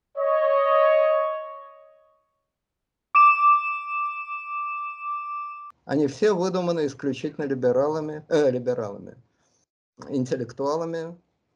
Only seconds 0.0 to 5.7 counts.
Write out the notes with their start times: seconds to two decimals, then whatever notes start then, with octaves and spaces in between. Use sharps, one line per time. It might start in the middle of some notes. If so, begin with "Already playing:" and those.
0.18 C#5 D#5
3.15 D6 E7